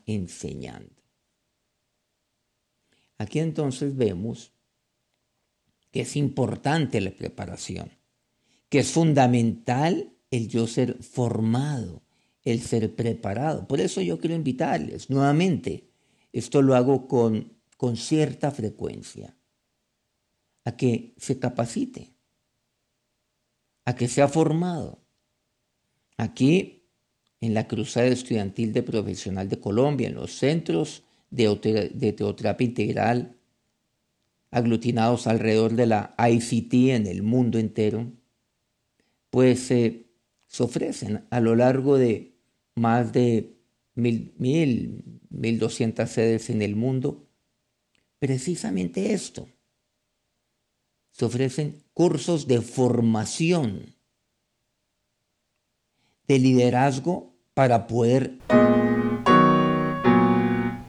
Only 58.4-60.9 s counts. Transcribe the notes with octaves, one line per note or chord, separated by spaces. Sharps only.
A#2 G#3 B3 D#5
D#3 F#3 B3 C#5
A#2 F#3 B3